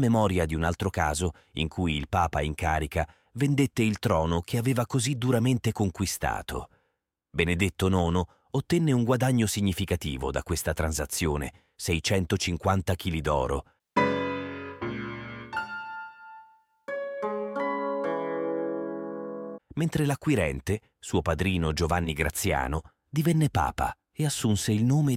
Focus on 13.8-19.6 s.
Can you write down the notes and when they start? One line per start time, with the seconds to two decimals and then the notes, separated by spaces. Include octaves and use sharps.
13.96 F#2 C#3 B4 D5 B5 B6
14.81 C#2 A#2
15.53 A5 F6
16.88 C#5
17.22 G#3
17.56 C#4 B5
18.04 E3